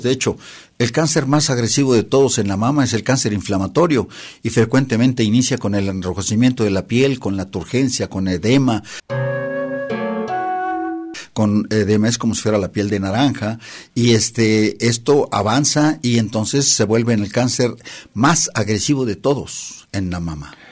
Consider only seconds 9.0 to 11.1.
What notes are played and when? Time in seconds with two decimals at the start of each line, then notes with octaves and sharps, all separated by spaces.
9.10 D#2 C3 C#5
9.90 F#3 A3 A#3
10.28 E4 F#4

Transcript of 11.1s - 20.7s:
con edema es como si fuera la piel de naranja y este, esto avanza y entonces se vuelve en el cáncer más agresivo de todos en la mama.